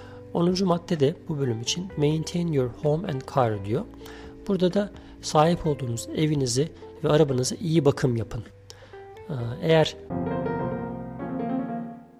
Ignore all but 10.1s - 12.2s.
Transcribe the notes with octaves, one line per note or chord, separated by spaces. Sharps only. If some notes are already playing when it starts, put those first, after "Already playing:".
Already playing: G1 F2 C3 F3
A#4
C5
A#4
C2 A#2 F3 C5
A#4
D#2 C#3 F3 C#4
C4
A#3
C4
C#4
A#3